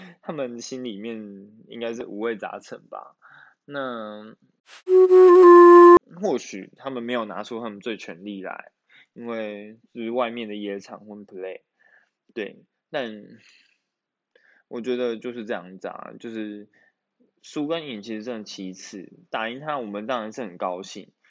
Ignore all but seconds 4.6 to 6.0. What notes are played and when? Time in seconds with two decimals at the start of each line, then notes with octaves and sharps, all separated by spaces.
4.88 F#4
5.09 F#4
5.29 F4
5.36 F#4
5.43 F4